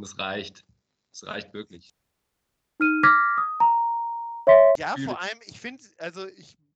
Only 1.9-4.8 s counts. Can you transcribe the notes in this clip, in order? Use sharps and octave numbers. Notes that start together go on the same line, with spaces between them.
D#4 F6 D#7
D6 F6 G#6 A#6 B6
D#6
A#5
C#5 E5 C6 B6